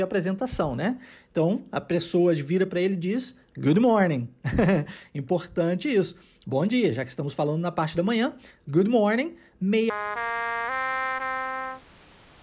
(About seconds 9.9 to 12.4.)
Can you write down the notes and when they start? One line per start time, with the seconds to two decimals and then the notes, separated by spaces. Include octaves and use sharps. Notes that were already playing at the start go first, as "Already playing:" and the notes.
Already playing: G#3
10.16 A#3
10.69 C4
11.20 C4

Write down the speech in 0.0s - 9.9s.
apresentação, né? Então, a pessoa vira para ele e diz: Good morning. Importante isso. Bom dia, já que estamos falando na parte da manhã. Good morning. May